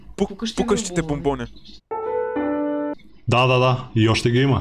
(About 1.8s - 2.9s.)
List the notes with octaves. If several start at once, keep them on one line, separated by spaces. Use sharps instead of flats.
A4
B4
D4 D5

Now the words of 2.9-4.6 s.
Да, да, да. И още ги има.